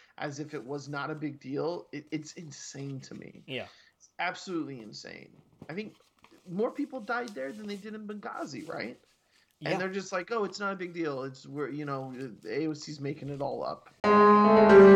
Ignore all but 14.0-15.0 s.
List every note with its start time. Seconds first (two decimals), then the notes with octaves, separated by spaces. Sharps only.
14.04 G#3
14.44 A3
14.56 G#3
14.69 G3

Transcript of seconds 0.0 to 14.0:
as if it was not a big deal, it, it's insane to me. Yeah. It's absolutely insane. I think more people died there than they did in Benghazi, right? Yeah. And they're just like, oh, it's not a big deal. It's where you know the AOC's making it all up.